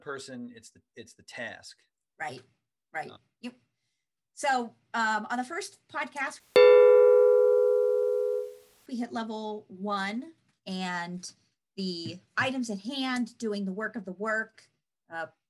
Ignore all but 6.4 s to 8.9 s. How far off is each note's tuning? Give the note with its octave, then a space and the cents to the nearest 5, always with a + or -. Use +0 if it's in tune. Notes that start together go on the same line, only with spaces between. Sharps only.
G#4 +15 B4 +10